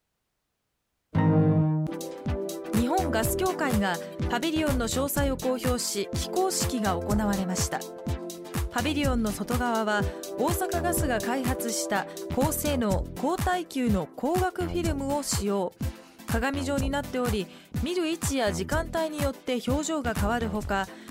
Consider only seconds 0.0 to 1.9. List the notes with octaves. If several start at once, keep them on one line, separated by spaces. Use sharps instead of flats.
G#2 D#3 E3 C4 A#5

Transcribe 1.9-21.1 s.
日本ガス協会がパビリオンの詳細を公表し起工式が行われました。パビリオンの外側は大阪ガスが開発した高性能高耐久の光学フィルムを使用。鏡状になっており見る位置や時間帯によって表情が変わるほか